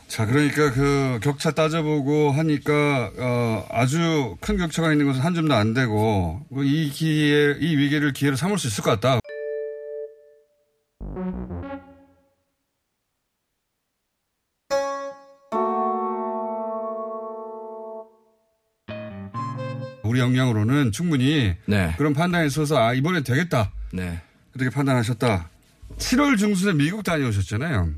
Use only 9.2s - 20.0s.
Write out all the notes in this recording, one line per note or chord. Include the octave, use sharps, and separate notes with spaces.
A4 D5
G1
F#3
B1
F2
C#4
C#4
A3 A#3 F#4
A2 D#5
G2
A#2 C#3 C6
C5
C5